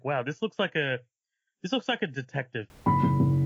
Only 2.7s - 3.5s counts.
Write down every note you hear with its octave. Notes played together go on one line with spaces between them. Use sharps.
F#1 B5
F#1
F#1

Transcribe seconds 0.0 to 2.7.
wow, this looks like a, this looks like a detective